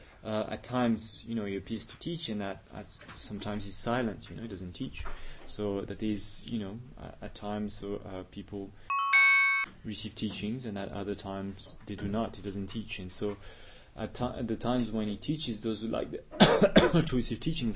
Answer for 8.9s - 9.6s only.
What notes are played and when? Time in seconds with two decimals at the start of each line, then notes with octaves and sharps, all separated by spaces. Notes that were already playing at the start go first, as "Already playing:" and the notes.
Already playing: C#6
8.99 E6
9.13 G6 C#7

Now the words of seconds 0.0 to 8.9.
uh, at times, you know, he appears to teach, and at, at sometimes he's silent. You know, he doesn't teach. So that is, you know, uh, at times so uh, people